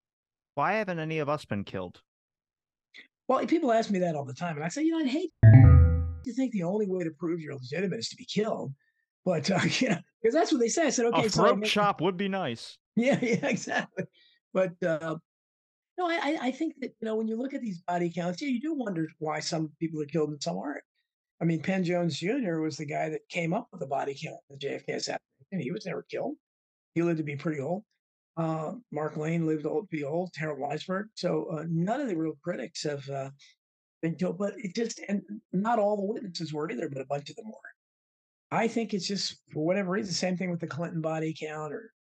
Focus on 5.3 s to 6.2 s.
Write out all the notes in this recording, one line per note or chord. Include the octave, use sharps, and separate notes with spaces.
A2
C3
E2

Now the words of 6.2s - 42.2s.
to think the only way to prove you're legitimate is to be killed, but uh, you know, because that's what they say. I said, okay, a throat so chop would be nice. Yeah, yeah, exactly. But uh, no, I, I think that you know when you look at these body counts, yeah, you do wonder why some people are killed and some aren't. I mean, Penn Jones Jr. was the guy that came up with the body count, the JFK assassination. And he was never killed. He lived to be pretty old. Uh, Mark Lane lived to be old, Harold Weisberg. So uh, none of the real critics have uh, been killed, but it just, and not all the witnesses were either, but a bunch of them were. I think it's just for whatever reason, same thing with the Clinton body count or